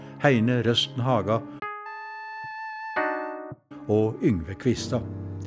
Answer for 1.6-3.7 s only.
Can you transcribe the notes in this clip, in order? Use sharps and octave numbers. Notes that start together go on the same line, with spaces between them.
G#4
A5
D4 D#4 F#4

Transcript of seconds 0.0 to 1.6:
Heine Røsten Haga